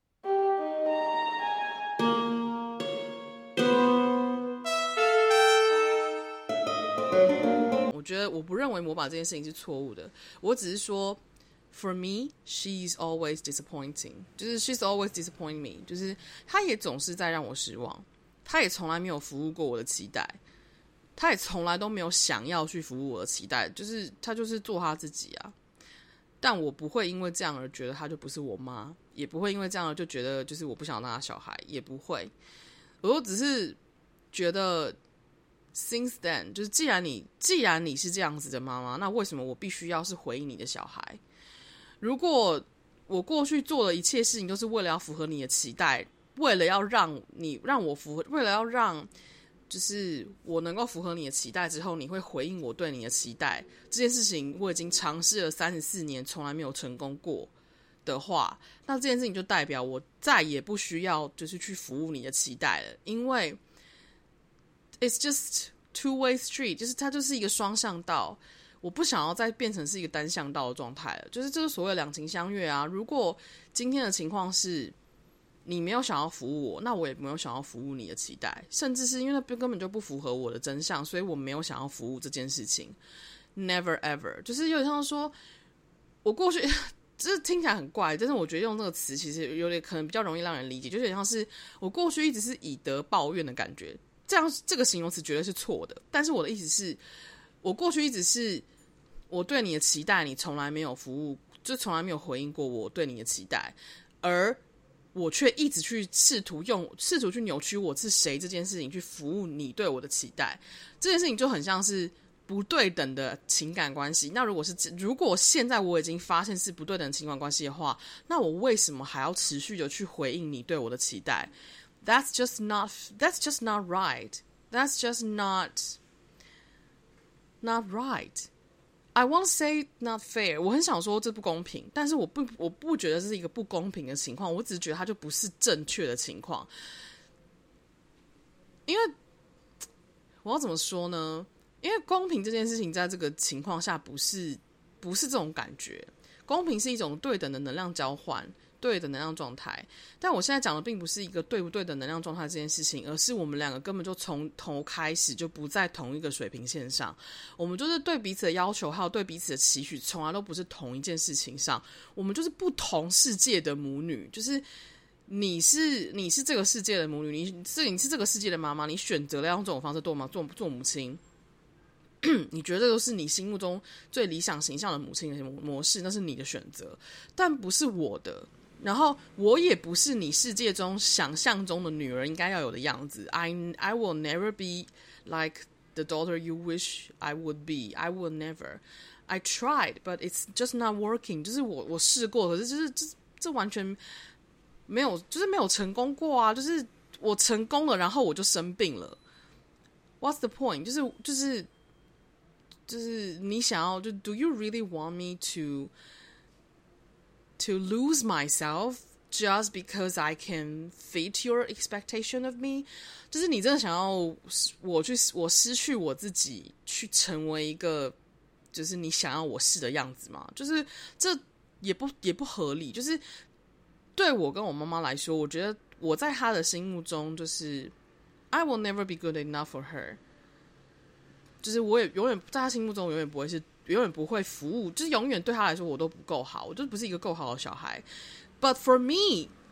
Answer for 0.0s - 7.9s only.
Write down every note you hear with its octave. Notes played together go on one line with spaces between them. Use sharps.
G4
D#4
A#5
G#5
A#3
C#5
B3 C5
E5
A4 F5
G5
D#4
E5
D#5
C4
F#3
D4
A#3
C4